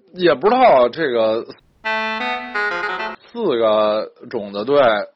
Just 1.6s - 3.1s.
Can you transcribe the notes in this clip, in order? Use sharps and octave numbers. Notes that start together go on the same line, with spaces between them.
A3
B3
G#3
F3
G#3
F#3
A3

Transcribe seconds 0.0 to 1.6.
也不知道这个